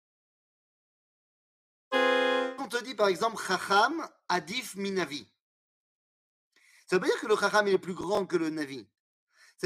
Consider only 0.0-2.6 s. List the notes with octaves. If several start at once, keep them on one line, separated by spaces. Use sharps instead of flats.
C4 F4 G#4 B4 C5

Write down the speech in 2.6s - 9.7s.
on te dit par exemple Chacham, Adif Minavi, ça veut pas dire que le Chacham est plus grand que le Navi. Ça